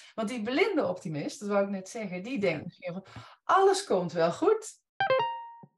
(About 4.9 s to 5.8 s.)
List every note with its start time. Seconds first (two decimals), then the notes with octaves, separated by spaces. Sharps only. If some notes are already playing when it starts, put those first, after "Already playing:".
5.00 G5
5.10 C5
5.19 A#5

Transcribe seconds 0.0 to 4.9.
Want die blinde optimist, dat wou ik net zeggen, die denkt misschien van alles komt wel goed.